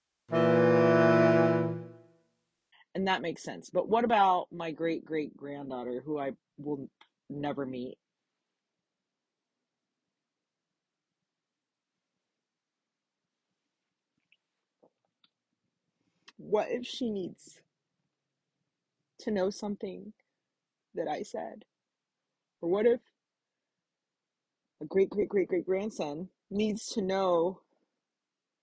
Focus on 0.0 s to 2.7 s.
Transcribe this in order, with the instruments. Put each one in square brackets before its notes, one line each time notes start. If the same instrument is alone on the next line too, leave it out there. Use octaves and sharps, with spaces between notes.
[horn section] A#2 E3